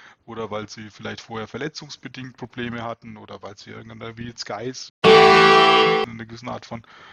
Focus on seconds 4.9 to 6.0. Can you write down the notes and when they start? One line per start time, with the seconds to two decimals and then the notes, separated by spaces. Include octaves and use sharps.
5.04 E3 A3 G4 F#5 C#6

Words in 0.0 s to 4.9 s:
oder weil sie vielleicht vorher verletzungsbedingt Probleme hatten oder weil sie irgendeiner wie jetzt Geist